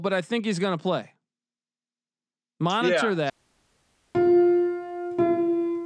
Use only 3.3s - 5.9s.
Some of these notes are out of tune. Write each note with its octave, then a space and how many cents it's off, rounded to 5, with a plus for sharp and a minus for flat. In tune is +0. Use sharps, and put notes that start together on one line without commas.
F4 +10
F4 -45